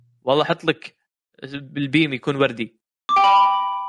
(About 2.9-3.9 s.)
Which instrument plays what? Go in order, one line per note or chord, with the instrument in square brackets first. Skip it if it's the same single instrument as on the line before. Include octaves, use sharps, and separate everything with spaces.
[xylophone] D6
G5
B5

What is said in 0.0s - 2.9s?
والله حط لك ال beam يكون وردي.